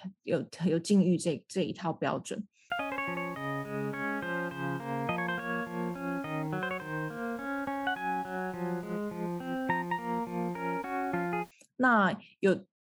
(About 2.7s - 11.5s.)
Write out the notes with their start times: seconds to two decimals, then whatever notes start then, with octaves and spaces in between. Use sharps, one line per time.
2.72 F5
2.79 C#4 D#5
2.92 C5
2.98 C#5
3.08 F3
3.17 C#5
3.36 C#3 D#5
3.65 G#3
3.93 C#4 C#5
4.22 F3 C5
4.51 C#3 C5
4.80 A#3
5.09 F3 D#5
5.18 C#5
5.28 C5
5.38 A#3 C#5
5.66 F3
5.95 C#4
6.24 D#3 D#5
6.53 F#3
6.63 C5
6.71 C#5
6.80 D#3 C5
7.10 A#3
7.39 C#4
7.67 C#4
7.87 F#5
7.96 F#3 G#5
8.25 F#3
8.54 F3
8.83 G#3
9.11 F3
9.40 C4
9.69 F3 A#5
9.91 A#5
9.98 A#3
10.27 F3
10.55 C#4 A#4
10.84 C#4 F#4
11.13 F3 F4
11.33 G#4